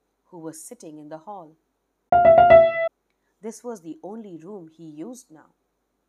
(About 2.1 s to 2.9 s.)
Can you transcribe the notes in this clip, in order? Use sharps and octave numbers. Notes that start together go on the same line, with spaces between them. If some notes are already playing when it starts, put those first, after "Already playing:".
F5
E5
F5
E5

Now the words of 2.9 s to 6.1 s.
This was the only room he used now.